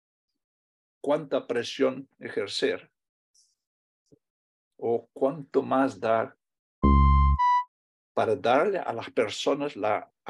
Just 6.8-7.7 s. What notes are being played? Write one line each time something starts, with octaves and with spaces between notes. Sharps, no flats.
C#2 C6
B5